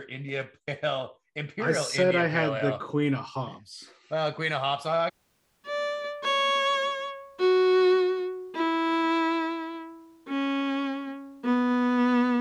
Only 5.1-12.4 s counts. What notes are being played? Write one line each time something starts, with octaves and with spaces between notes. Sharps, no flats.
D5
C#5
F#4
E4
C#4
B3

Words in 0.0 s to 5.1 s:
India Pale Imperial. I said India I had Pale the Ale. queen of hops. well, queen of hops. I